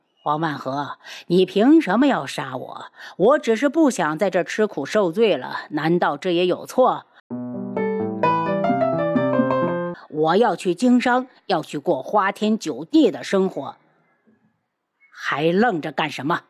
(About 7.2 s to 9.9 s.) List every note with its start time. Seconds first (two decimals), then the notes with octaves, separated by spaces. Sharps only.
7.30 B2
7.54 G3
7.76 G3 A4
7.99 A2
8.23 E3 B4
8.46 G3 D5
8.64 F5
8.69 C3
8.81 E5
8.92 E3
8.98 D5
9.15 C3 D5
9.33 C5
9.39 C3
9.50 C5
9.62 F3
9.68 C5